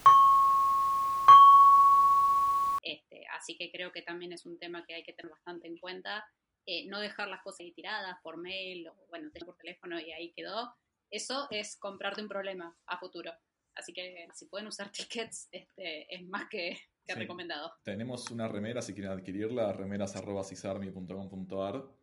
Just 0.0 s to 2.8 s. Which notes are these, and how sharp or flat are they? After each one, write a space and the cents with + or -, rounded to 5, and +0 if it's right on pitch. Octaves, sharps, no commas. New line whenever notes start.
C#6 -20
C#6 +5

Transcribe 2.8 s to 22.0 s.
Este, así que creo que también es un tema que hay que tener bastante en cuenta. Eh, no dejar las cosas ahí tiradas por mail o, bueno, por teléfono y ahí quedó. Eso es comprarte un problema a futuro. Así que si pueden usar tickets, este, es más que, recomendado. Tenemos una remera, si quieren adquirirla, remeras.cisarmi.com.ar.